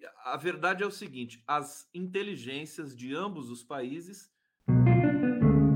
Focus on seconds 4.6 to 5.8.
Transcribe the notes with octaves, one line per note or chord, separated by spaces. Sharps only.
C#2 B2 F#3
F4
D4
B3
D2 C#3 G#3 A3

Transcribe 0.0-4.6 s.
a verdade é o seguinte: as inteligências de ambos os países